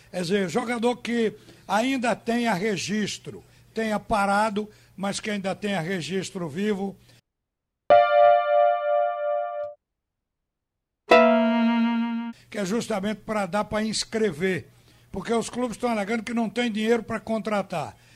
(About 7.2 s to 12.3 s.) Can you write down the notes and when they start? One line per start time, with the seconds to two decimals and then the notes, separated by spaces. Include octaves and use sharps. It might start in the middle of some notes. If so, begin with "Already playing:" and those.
7.90 D5 F5
11.11 A#3 B4 E5 F5